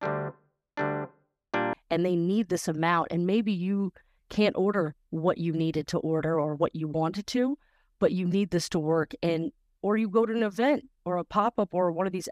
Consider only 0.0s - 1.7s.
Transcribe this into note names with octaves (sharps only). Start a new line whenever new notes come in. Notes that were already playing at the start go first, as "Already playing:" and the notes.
D2 D3 G3 D4
D2 D3 G3 D4
A#2 G3 A#3 D4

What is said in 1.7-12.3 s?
and they need this amount. And maybe you can't order what you needed to order or what you wanted to, but you need this to work. And, or you go to an event or a pop up or one of these